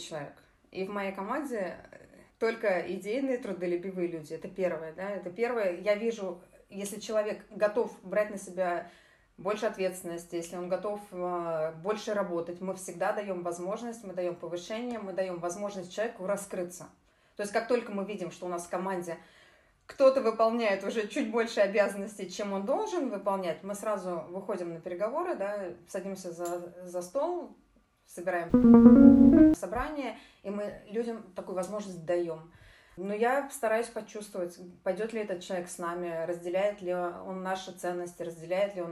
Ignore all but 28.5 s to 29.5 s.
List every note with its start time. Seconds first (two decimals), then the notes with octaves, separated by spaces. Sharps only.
28.54 B3
28.64 A#3
28.74 A#3
28.86 B3
28.96 C#4
29.33 E4
29.37 D#4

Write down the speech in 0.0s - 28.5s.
человек. И в моей команде только идейные, трудолюбивые люди. Это первое, да. Это первое. Я вижу, если человек готов брать на себя больше ответственности, если он готов э, больше работать, мы всегда даем возможность, мы даем повышение, мы даем возможность человеку раскрыться. То есть как только мы видим, что у нас в команде кто-то выполняет уже чуть больше обязанностей, чем он должен выполнять, мы сразу выходим на переговоры, да, садимся за, за стол, собираем